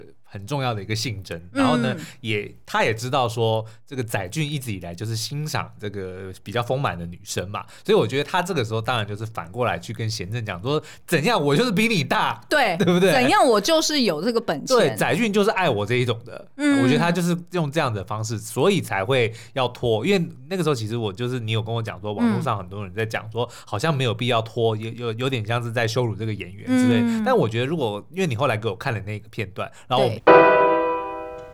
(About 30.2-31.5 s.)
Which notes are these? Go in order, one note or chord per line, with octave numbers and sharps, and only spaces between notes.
E4 G4 B4 D#5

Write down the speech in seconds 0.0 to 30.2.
很重要的一个性征，然后呢，嗯、也他也知道说，这个载俊一直以来就是欣赏这个比较丰满的女生嘛，所以我觉得他这个时候当然就是反过来去跟贤正讲说，怎样我就是比你大，对 对不对？怎样我就是有这个本钱，对，载俊就是爱我这一种的，嗯，我觉得他就是用这样的方式，所以才会要拖，因为那个时候其实我就是你有跟我讲说，网络上很多人在讲说，好像没有必要拖，有有有点像是在羞辱这个演员之类，嗯、但我觉得如果因为你后来给我看了那个片段，然后我们。